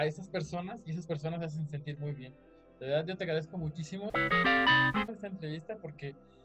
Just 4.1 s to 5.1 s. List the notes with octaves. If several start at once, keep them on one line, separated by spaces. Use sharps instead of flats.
C#2 E4 B4 C#5
F3 G#4 A#4 C#5
C4 G4 A4 D5 F5
C3 D#3 C4 D#4 D5 B5
G#3 A3 C4 G#4 B4 C5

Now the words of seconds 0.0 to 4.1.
esas personas y esas personas te hacen sentir muy bien. De verdad yo te agradezco muchísimo